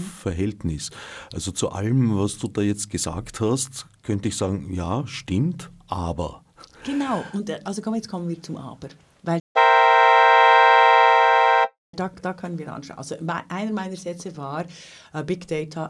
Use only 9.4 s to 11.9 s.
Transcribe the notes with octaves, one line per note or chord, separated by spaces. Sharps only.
A#4 C5 E5 G5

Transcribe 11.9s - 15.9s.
da, da können wir anschauen. Also einer meiner Sätze war, uh, Big Data